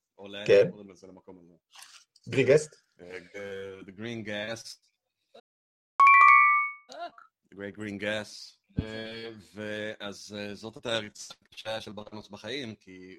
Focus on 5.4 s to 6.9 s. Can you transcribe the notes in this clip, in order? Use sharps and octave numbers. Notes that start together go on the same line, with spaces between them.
C#6
D7
B6
D6
C#7